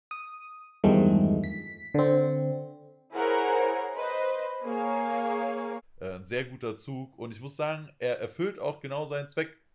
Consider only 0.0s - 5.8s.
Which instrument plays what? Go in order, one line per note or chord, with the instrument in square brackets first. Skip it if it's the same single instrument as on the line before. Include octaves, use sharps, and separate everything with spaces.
[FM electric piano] D#6
E2 G2 D#3 F3 G#3 A3
B6
D3 C4
[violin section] E4 G#4 A#4 C5 C#5 F#5
B4 C5 D#5
A#3 G#4 C#5 F5